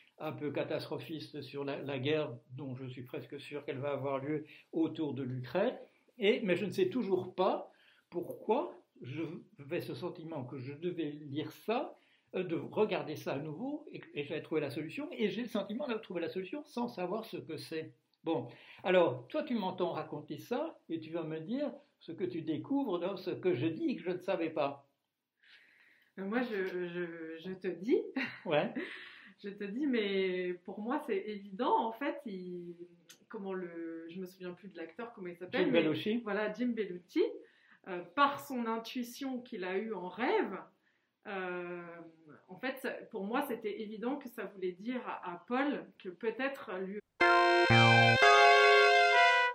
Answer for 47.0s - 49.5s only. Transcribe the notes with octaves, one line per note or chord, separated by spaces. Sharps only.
F4 A#4 C5
A#2 G5
G#4 C#5 F5
B4